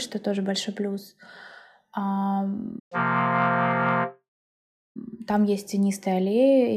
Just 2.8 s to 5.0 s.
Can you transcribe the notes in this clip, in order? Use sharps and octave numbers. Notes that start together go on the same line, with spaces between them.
C3 F3 A#3